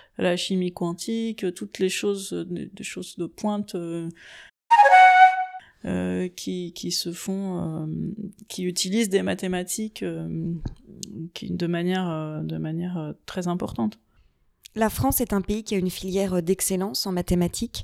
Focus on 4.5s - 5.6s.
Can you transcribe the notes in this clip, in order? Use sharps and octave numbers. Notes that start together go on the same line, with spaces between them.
A#5
G#5
C#5
F#5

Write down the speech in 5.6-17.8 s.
qui, qui se font, qui utilisent des mathématiques qui, de manière, de manière très importante. La France est un pays qui a une filière d'excellence en mathématiques.